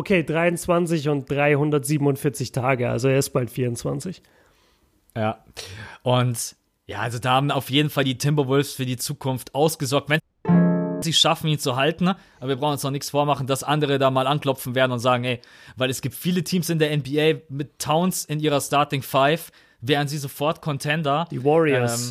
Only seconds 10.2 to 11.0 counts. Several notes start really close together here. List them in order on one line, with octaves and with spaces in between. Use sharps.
A4 F3 C#4 G#3